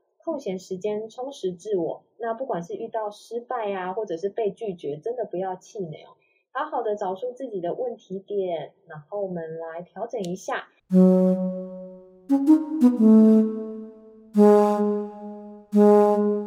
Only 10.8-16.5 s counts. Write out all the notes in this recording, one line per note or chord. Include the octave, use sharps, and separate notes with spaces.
F#3
C#4
D#4
B3
A3
G#3
G#3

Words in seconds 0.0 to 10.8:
空闲时间充实自我。那不管是遇到失败啊，或者是被拒绝，真的不要气馁哦，好好的找出自己的问题点，然后我们来调整一下。